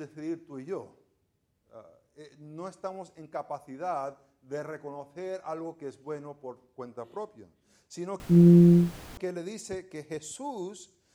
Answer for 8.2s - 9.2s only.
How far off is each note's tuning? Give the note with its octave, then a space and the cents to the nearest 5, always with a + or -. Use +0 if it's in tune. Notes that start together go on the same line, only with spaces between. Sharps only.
F3 -20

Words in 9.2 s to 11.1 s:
que le dice que Jesús